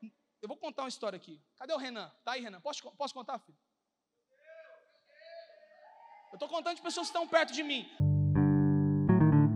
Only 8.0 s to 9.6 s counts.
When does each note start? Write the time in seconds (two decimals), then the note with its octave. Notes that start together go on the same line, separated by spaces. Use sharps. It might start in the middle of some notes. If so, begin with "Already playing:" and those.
Already playing: G2 D3
8.35 G2 D3
9.09 A2 F#3
9.20 D#3
9.32 D3